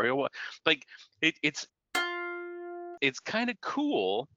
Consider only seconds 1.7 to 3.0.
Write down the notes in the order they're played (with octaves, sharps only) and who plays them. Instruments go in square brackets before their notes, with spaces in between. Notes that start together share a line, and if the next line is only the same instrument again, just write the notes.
[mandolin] F4